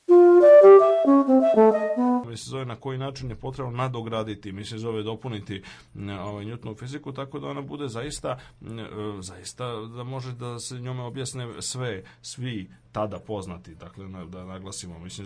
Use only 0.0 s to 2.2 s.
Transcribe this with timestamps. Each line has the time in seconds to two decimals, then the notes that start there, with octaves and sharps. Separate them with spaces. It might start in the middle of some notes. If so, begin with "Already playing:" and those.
0.09 F4
0.42 D5
0.62 G4
0.80 E5
1.06 C#4
1.27 C4
1.41 E5
1.56 A3
1.72 D#5
1.96 B3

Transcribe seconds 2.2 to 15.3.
mi se zove, na koji način je potrebno nadograditi, mi se zove dopuniti ovaj, Newtonovu fiziku, tako da ona bude zaista, e, zaista da može da se njome objasne sve, svi tada poznati, dakle da naglasimo, mislim